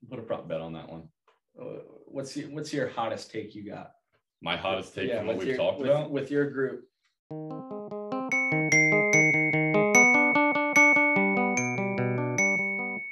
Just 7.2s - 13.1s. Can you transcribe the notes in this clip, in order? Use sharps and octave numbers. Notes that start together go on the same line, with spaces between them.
D#3
C4
G#3
G#3
C4
C4 C#7
D#3
D#3 C7
G#3
D#3 C#7
D#3
D#3
G#3
B3 C#7
D4
D4
D4
D4 C#7
D4
G3
B3
B2 D7
G3
B2
D4
G3 C#7
G3
B3